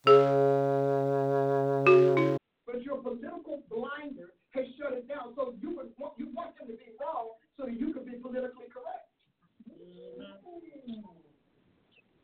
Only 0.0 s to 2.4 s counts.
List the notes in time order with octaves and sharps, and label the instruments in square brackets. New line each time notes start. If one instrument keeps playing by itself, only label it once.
[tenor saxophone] C#3 [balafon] G#4
[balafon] F#4
E4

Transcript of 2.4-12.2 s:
but your political blinder has shut it down. So you would want, you want them to be wrong so that you can be politically correct. Mm-hmm.